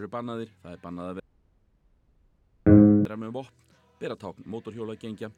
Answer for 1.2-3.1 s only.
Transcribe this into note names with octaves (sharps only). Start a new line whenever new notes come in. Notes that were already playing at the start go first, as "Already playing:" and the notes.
G#2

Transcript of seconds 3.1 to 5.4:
vera með vopn bera tákn mótorhjólagengja,